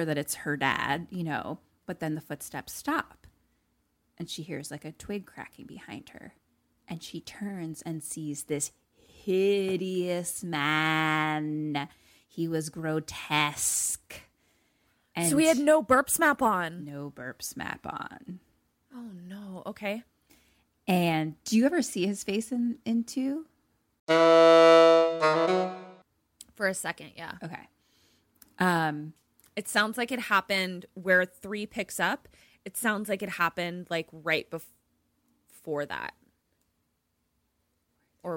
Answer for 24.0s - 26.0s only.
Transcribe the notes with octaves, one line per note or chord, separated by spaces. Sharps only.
E3
D#3
E3
F#3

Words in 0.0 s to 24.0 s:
that it's her dad, you know, but then the footsteps stop. And she hears like a twig cracking behind her. And she turns and sees this hideous man. He was grotesque. And so we had no burp smap on. no burp smap on. Oh no. Okay. And do you ever see his face in into?